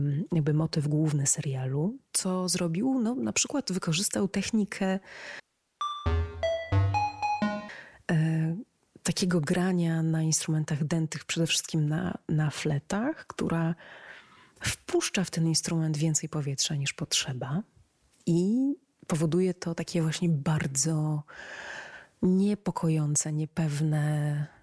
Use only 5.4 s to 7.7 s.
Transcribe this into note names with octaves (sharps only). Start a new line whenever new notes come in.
D6
E2
E5
G2
G#5
G#5
G#3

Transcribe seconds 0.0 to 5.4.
jakby motyw główny serialu. Co zrobił? No, na przykład wykorzystał technikę